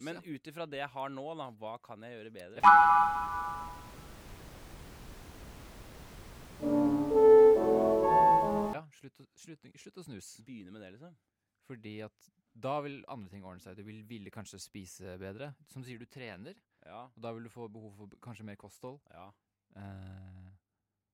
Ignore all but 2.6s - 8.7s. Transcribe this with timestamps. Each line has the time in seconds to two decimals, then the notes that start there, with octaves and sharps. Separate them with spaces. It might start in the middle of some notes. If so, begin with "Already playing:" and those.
2.63 G#5 B5 D6 E6 F#6
6.61 G#2 C#3 A#3 C#4 D4
7.10 C4 A4
7.54 C2 F2 A3 E4 F#4 C#5
8.01 D#2 E3 C#5 A5
8.41 G#3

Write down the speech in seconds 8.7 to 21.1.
ja, slutt, å, slutt, slutt å snuse. Begynne med det, liksom. Fordi at da vil andre ting ordne seg. Du vil ville kanskje spise bedre. Som sier, du trener, Ja. og da vil du få behov for kanskje mer kosthold. ja. Eh,